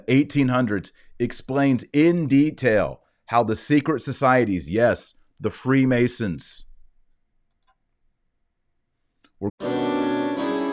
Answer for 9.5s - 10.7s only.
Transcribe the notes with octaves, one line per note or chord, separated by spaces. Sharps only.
B2 D#3 G3 C#4 D4
G3 C#4 D#4 E4 G#4